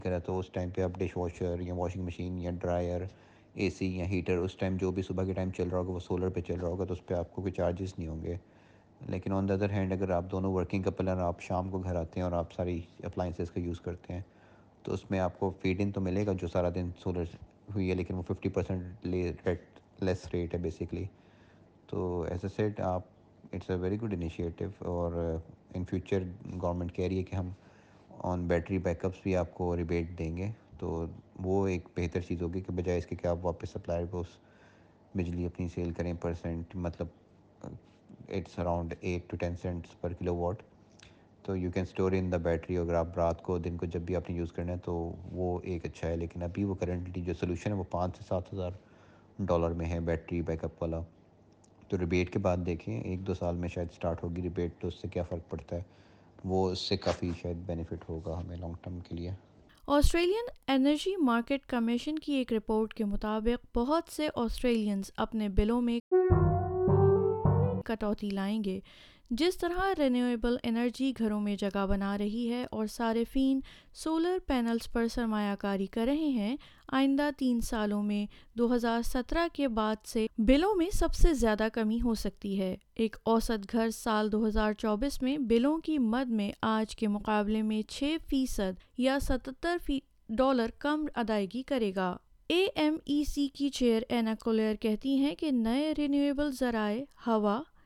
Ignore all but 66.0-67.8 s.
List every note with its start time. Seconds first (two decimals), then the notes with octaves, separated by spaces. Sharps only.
66.11 F#4
66.30 F#1 F#2 D#3 F4
66.59 F#4
66.87 G2 D3 F#3 G4
67.16 A4
67.44 G2 D3 F#3 A#4
67.62 B4